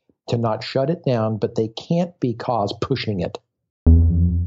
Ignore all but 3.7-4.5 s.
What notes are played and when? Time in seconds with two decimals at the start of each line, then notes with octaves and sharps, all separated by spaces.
3.87 E2
4.09 F2